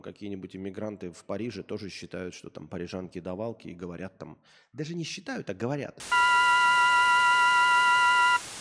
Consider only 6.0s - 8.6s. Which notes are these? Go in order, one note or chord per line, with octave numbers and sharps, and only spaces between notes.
B5 F6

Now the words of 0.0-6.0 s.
какие-нибудь иммигранты в Париже тоже считают, что там парижанки давалки и говорят там, даже не считают, а говорят,